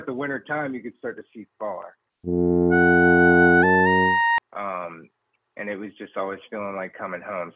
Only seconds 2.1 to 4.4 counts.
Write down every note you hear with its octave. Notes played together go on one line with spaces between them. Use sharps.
F2
F#5
F#2 A5
A#5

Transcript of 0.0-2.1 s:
the winter time, you could start to see far.